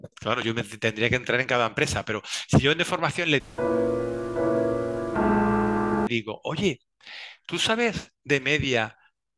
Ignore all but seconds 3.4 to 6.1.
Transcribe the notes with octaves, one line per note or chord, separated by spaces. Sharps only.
A#2 A#3 C#4 E4 B4
A#2 A#3 C#4 E4 B4
B1 A#2 G#3
A#2 G#3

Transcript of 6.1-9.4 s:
digo, oye, ¿tú sabes de media